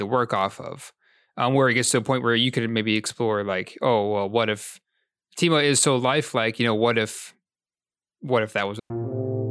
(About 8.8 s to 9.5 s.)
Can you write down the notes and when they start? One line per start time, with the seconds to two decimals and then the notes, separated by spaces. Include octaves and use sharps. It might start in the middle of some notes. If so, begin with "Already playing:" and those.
8.90 A#2
9.03 A2 C3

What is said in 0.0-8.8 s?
to work off of. Um, where it gets to a point where you could maybe explore, like, oh, well, what if Tima is so lifelike? You know, what if what if that was